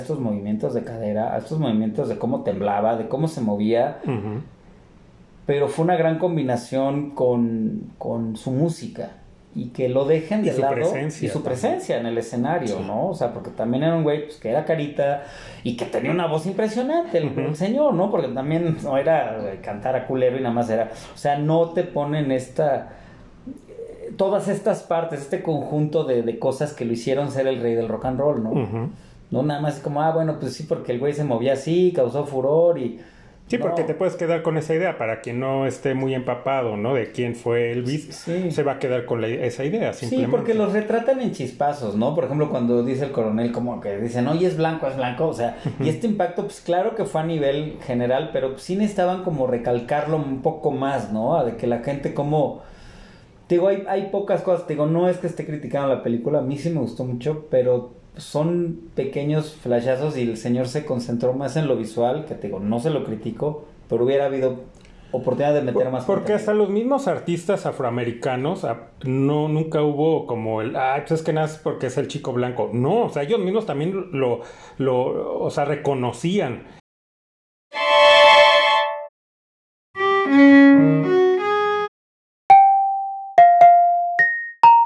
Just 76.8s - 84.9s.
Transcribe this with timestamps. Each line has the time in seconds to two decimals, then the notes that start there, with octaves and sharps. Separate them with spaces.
77.77 D5 E5 A5 C6 C#6
79.97 G4
80.29 C#4
80.74 D#3
81.07 F#4
81.41 G#4
82.50 G5
83.38 F5
83.61 F5
84.19 A#6
84.63 A#5